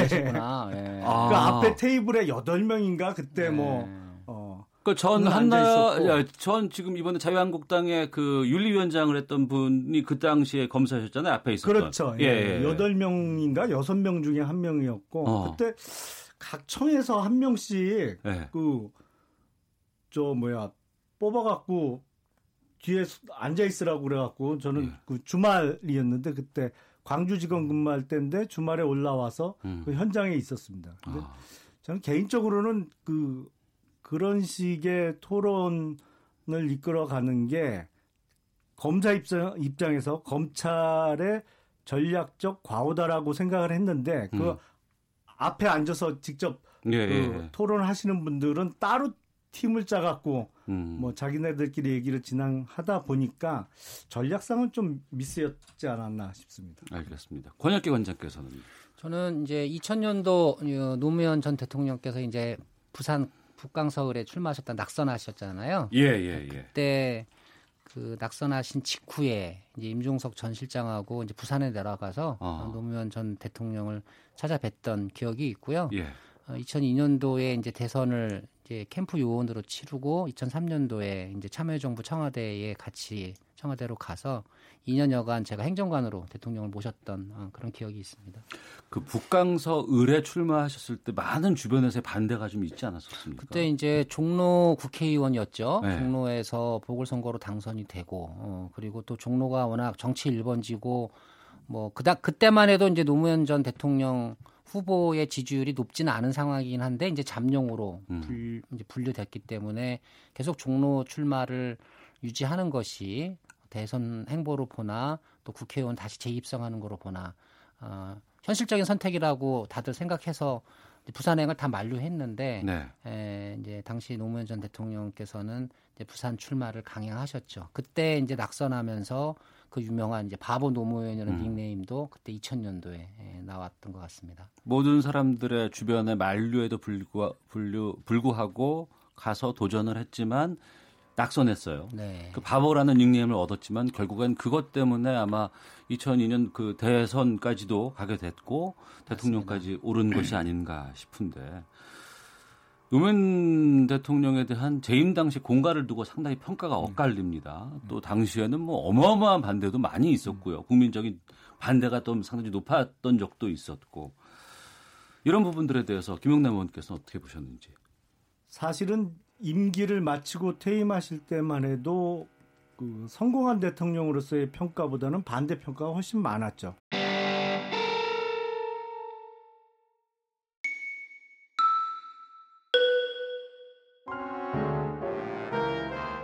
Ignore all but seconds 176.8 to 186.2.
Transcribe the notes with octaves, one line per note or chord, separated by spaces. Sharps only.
G3 B3
A4 A#4
C#7
E6
B4
C4 C#4 F#4 C6 F6
D2 G#3 D4
A#1 A2 F4 G4 C#5
C#2 E3 A#4 G6
D#2 C5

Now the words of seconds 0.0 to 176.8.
예. 그렇구나. 예. 아. 그 앞에 테이블에 여덟 명인가 그때 뭐 어, 그전 는 한나, 전 지금 이번에 자유한국당의 그 윤리위원장을 했던 분이 그 당시에 검사셨잖아요. 앞에 있었던. 그렇죠. 예, 예. 예. 여덟 명인가 여섯 명 중에 한 명이었고 어. 그때 각 청에서 한 명씩 예. 그저 뭐야 뽑아갖고 뒤에 수- 앉아 있으라고 그래갖고 저는 예. 그 주말이었는데 그때 광주지검 근무할 때인데 주말에 올라와서 음. 그 현장에 있었습니다. 근데 아, 저는 개인적으로는 그 그런 식의 토론을 이끌어가는 게 검사 입장, 입장에서 검찰의 전략적 과오다라고 생각을 했는데 그 음. 앞에 앉아서 직접 예, 그 예. 토론하시는 분들은 따로 팀을 짜갖고 음. 뭐 자기네들끼리 얘기를 진행하다 보니까 전략상은 좀 미스였지 않았나 싶습니다. 알겠습니다. 권혁기 원장께서는 저는 이제 2000년도 노무현 전 대통령께서 이제 부산 북강 서울에 출마하셨다 낙선하셨잖아요. 예, 예, 예. 그때 그 낙선하신 직후에 이제 임종석 전 실장하고 이제 부산에 내려가서 어. 노무현 전 대통령을 찾아뵀던 기억이 있고요. 예. 어, 2002년도에 이제 대선을 이제 캠프 요원으로 치르고 2003년도에 이제 참여정부 청와대에 같이 청와대로 가서 2년여간 제가 행정관으로 대통령을 모셨던 어, 그런 기억이 있습니다. 그 북강서 을에 출마하셨을 때 많은 주변에서의 반대가 좀 있지 않았었습니까? 그때 이제 종로 국회의원이었죠. 네. 종로에서 보궐선거로 당선이 되고, 어, 그리고 또 종로가 워낙 정치 1번지고, 뭐, 그다, 그때만 해도 이제 노무현 전 대통령 후보의 지지율이 높지는 않은 상황이긴 한데, 이제 잠룡으로 음. 이제 분류됐기 때문에 계속 종로 출마를 유지하는 것이 대선 행보로 보나 또 국회의원 다시 재입성하는 거로 보나, 어, 현실적인 선택이라고 다들 생각해서 부산행을 다 만류했는데 네. 에, 이제 당시 노무현 전 대통령께서는 이제 부산 출마를 강행하셨죠. 그때 이제 낙선하면서 그 유명한 이제 바보 노무현이라는 음. 닉네임도 그때 2000년도에 에, 나왔던 것 같습니다. 모든 사람들의 주변에 만류에도 불구, 불구, 불구하고 가서 도전을 했지만 낙선했어요. 네. 그 바보라는 닉네임을 얻었지만 결국엔 그것 때문에 아마 2002년 그 대선까지도 가게 됐고 대통령까지 오른 것이 아닌가 싶은데 노무현 대통령에 대한 재임 당시 공가를 두고 상당히 평가가 엇갈립니다. 또 당시에는 뭐 어마어마한 반대도 많이 있었고요. 국민적인 반대가 좀 상당히 높았던 적도 있었고 이런 부분들에 대해서 김용남 의원께서는 어떻게 보셨는지. 사실은 임기를 마치고 퇴임하실 때만 해도 그 성공한 대통령으로서의 평가보다는 반대 평가가 훨씬 많았죠.